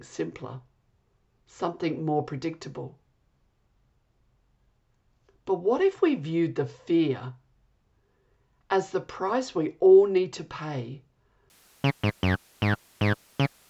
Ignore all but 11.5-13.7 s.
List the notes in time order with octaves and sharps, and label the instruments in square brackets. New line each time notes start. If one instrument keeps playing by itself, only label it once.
[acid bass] C#3
G#2
F#2
G#2
G#2
C#3